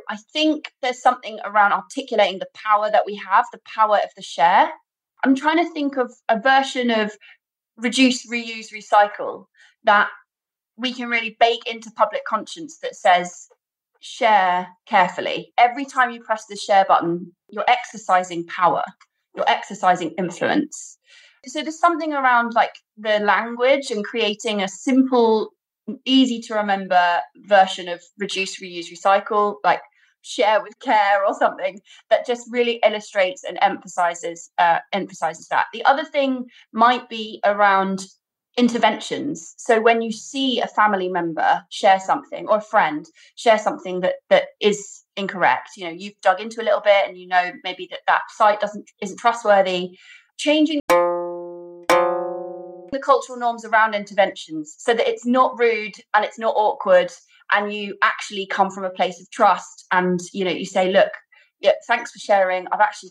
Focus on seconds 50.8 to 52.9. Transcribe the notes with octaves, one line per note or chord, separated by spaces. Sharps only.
F3
F3 F#3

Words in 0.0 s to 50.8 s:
I think there's something around articulating the power that we have, the power of the share. I'm trying to think of a version of reduce, reuse, recycle that we can really bake into public conscience that says share carefully. Every time you press the share button, you're exercising power, you're exercising influence. So there's something around like the language and creating a simple, easy to remember version of reduce, reuse, recycle, like share with care or something that just really illustrates and emphasizes uh, emphasizes that. The other thing might be around interventions. So when you see a family member share something or a friend share something that that is incorrect, you know, you've dug into a little bit and you know maybe that that site doesn't isn't trustworthy. Changing